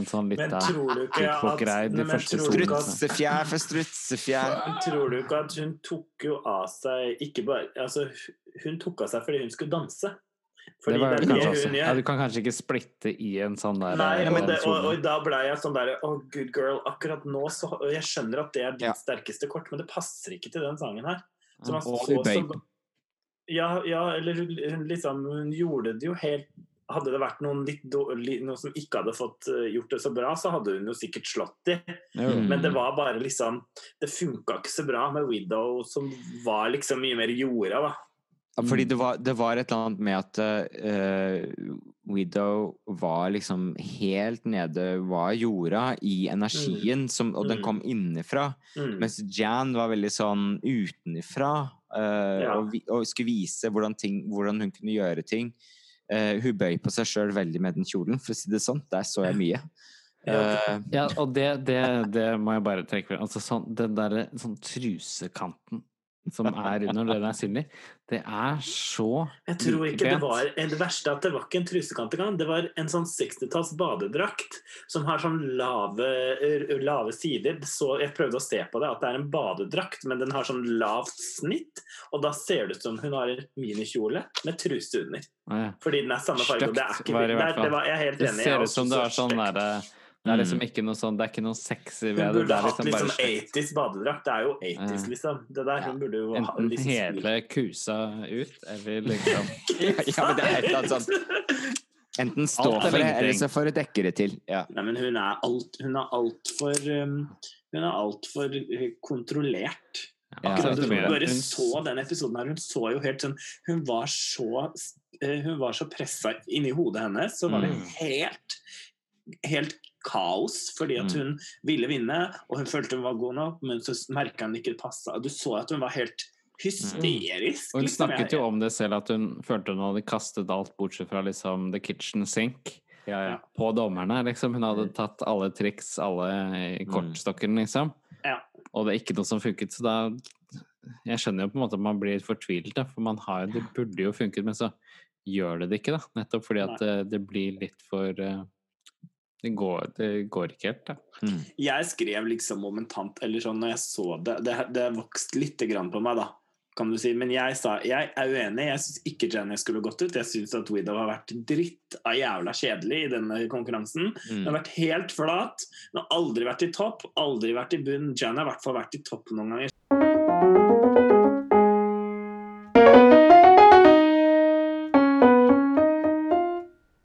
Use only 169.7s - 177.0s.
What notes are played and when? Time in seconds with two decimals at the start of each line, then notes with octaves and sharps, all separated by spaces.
169.91 C#4
170.01 D#4
170.14 D#4
170.28 F3 F4
170.41 F#3 F#4
170.55 G#3 G#4
170.69 A#3 A#4
170.83 B3 B4
170.96 B3 B4
171.10 G#3 G#4
171.24 C#4
171.51 G#3 G#4
172.75 A#3 A#4
172.86 C#5
172.93 B3 B4
173.11 D#4 D#5
173.30 F4 F5
173.43 F#4 F#5
173.57 G#4 G#5
173.72 F#4 F#5
173.85 D#4 D#5
174.94 C#4 C#5
175.22 B3 B4
175.49 C#4 C#5
175.77 D#4 D#5
176.04 D#4 D#5
176.31 F4 F5